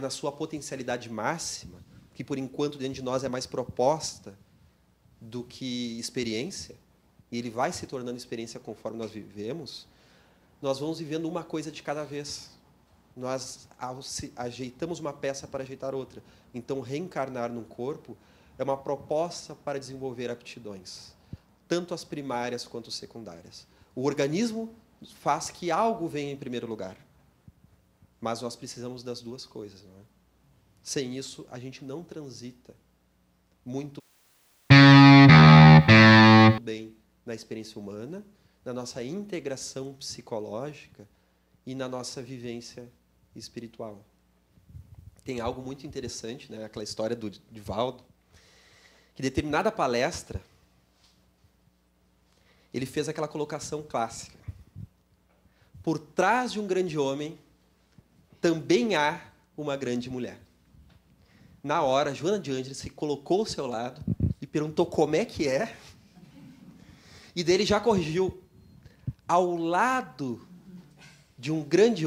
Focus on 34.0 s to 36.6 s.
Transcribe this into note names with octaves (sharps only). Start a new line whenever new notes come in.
C#3
D#2
A2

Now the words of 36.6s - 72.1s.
bem na experiência humana, na nossa integração psicológica e na nossa vivência espiritual. Tem algo muito interessante, né? aquela história do Divaldo, que determinada palestra ele fez aquela colocação clássica. Por trás de um grande homem também há uma grande mulher. Na hora, Joana de Ângeles se colocou ao seu lado e perguntou como é que é. E dele já corrigiu. Ao lado de um grande